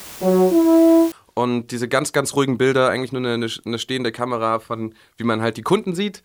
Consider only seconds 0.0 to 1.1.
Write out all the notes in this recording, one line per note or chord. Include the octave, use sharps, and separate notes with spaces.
F#3
E4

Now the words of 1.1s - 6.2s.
und diese ganz, ganz ruhigen Bilder, eigentlich nur eine, eine, eine stehende Kamera von, wie man halt die Kunden sieht.